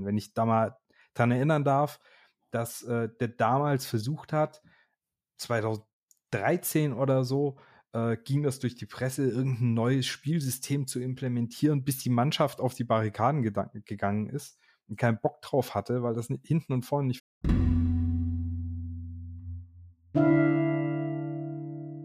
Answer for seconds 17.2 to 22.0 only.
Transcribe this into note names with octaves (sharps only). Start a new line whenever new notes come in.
F2 B3
D3 D4 E4 E5 F5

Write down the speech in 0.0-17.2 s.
Wenn ich da mal dran erinnern darf, dass äh, der damals versucht hat, 2013 oder so, äh, ging das durch die Presse, irgendein neues Spielsystem zu implementieren, bis die Mannschaft auf die Barrikaden gegangen ist und keinen Bock drauf hatte, weil das hinten und vorne nicht